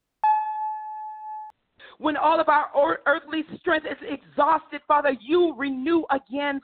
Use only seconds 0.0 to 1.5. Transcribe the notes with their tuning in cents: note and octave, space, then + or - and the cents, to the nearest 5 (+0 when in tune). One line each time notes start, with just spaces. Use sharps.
A5 -40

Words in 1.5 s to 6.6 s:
When all of our earthly strength is exhausted, Father, you renew again,